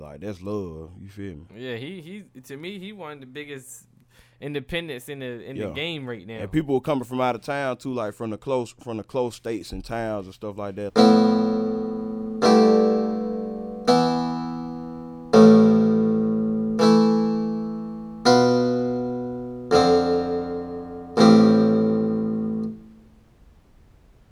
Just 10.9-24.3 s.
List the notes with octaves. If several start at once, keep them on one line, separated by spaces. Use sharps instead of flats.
A2 F3 B3 E4
G2 D3 A3 E4 G4
E3 B3 E4
A1 A2 F3 A3
E3 A3 E4
B2 B3 F4 B4
F2 D3 F3 C4
A1 A2 F3 C4 G4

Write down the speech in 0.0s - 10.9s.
Like that's love. You feel me? Yeah, he he to me he one of the biggest independents in the in the game right now. And people were coming from out of town too, like from the close from the close states and towns and stuff like that.